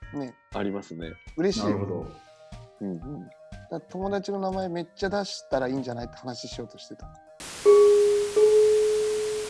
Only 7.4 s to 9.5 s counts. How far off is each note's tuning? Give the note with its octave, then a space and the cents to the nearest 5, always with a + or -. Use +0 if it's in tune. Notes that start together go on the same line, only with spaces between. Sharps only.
G#4 -15
G#4 +45